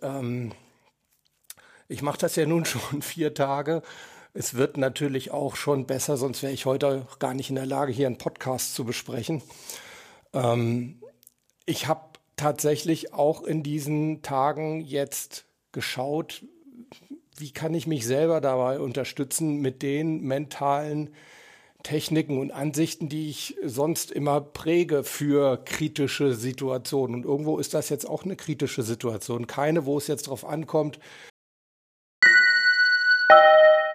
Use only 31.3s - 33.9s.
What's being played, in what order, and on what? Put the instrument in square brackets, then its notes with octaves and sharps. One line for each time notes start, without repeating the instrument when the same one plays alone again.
[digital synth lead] F#6 [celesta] A#6 B6
[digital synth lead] D#5 [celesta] G5 E6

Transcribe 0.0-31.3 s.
Ähm, ich mache das ja nun schon vier Tage. Es wird natürlich auch schon besser, sonst wäre ich heute gar nicht in der Lage, hier einen Podcast zu besprechen. Ähm, ich habe tatsächlich auch in diesen Tagen jetzt geschaut, wie kann ich mich selber dabei unterstützen mit den mentalen Techniken und Ansichten, die ich sonst immer präge für kritische Situationen. Und irgendwo ist das jetzt auch eine kritische Situation. Keine, wo es jetzt darauf ankommt,